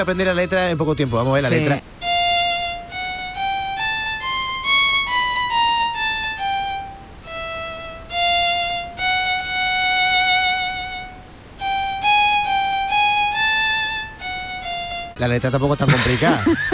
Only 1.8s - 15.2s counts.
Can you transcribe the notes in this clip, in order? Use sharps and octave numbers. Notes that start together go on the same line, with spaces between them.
F5
F#5
G5
A5
C6
C#6
B5
A#5
A5
G5
E5
F5
F#5
F#5
G5
G#5
G5
G#5
A5
F#5
F5